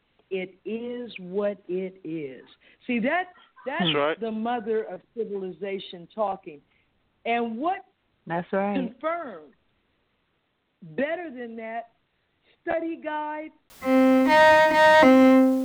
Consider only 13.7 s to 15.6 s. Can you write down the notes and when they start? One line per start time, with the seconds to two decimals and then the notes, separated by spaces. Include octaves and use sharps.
13.84 C4
14.29 D#4
14.73 D#4
15.03 C4